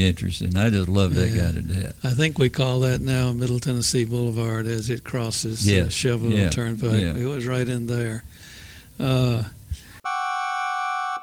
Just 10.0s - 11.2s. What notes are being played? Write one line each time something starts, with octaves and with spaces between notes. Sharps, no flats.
F#5 G5 C#6 D6 E6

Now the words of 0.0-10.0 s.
interesting. I just love that Yeah. guy to death. I think we call that now Middle Tennessee Boulevard as it crosses the Yes, yeah, Turnpike. yeah. It was right in there. Uh,